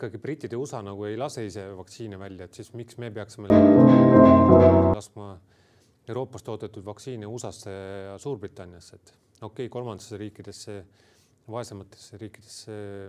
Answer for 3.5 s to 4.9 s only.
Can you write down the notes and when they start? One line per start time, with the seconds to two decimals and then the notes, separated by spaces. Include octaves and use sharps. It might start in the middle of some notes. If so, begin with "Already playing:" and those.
Already playing: G2 D#3 A3 D#5
3.76 C3 E3 A3 C4 D#4
4.12 F#2 D#3 A3 C4 C5
4.48 F#2 F#3 B3 E4